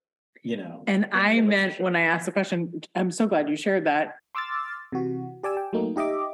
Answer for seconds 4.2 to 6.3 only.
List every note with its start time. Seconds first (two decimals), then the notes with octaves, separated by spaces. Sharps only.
4.35 C6 D6 E6 F6 A6
4.92 C3 E3 F#4
5.43 G4 D5 G#5 E6
5.57 G5
5.73 F#3 A3 A#3 D#4
5.96 D#4 G4 D#5 E5 D6